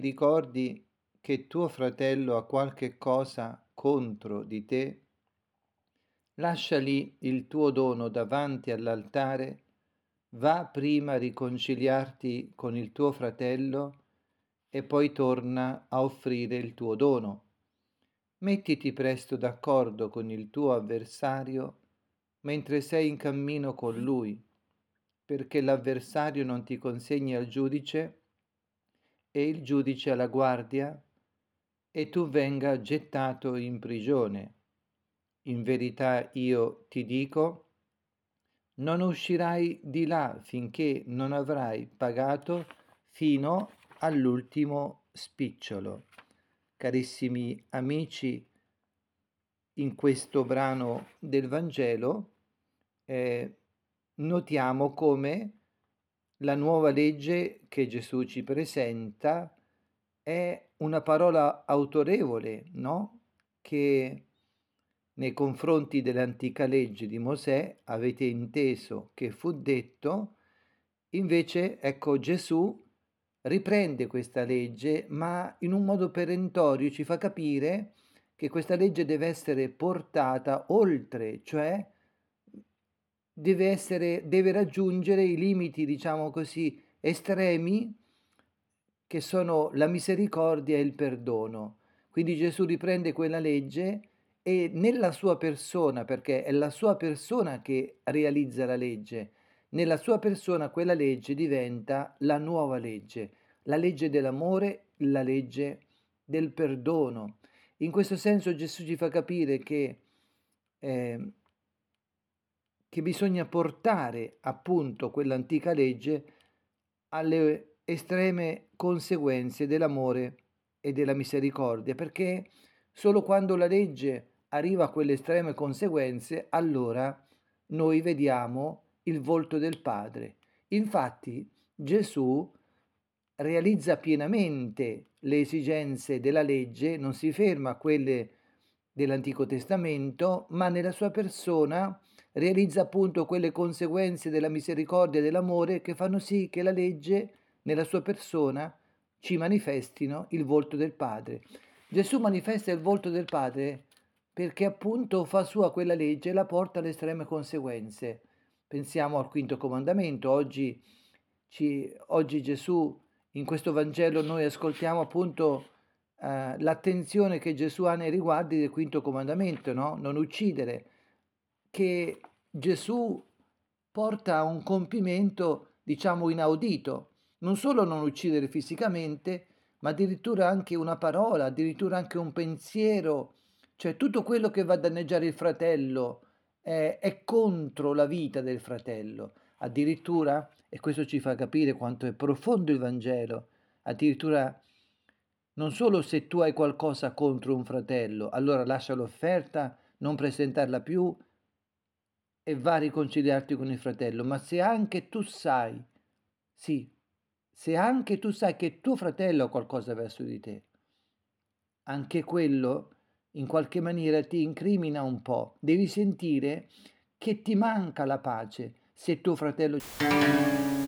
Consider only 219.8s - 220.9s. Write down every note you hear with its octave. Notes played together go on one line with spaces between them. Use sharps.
D3
G3
C#3